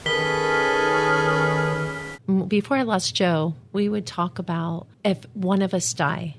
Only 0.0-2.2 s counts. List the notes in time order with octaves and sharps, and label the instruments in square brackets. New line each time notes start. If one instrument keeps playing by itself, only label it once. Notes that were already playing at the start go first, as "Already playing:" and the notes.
[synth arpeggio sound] D#3 [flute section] C#4 F6 [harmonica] G#4 A4 B4 [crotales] B6 G7